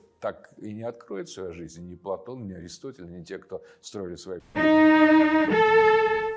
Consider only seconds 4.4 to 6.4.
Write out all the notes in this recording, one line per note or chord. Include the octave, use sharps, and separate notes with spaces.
D#4
A4